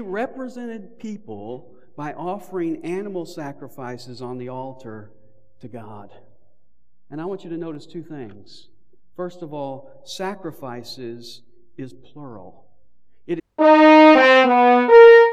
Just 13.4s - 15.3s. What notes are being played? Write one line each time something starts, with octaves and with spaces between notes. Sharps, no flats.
D#4
C4
B3
A#4